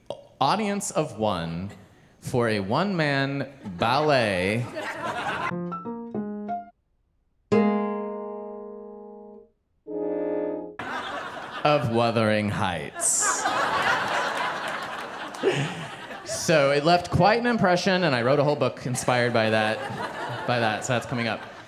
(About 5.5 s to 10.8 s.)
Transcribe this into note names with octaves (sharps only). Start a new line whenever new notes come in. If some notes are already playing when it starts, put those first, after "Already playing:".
F3
E6
A#3
G#3
F5
G#3 A#3
F2 F3 D4 D#4 G#4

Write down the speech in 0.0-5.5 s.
audience of one for a one man ballet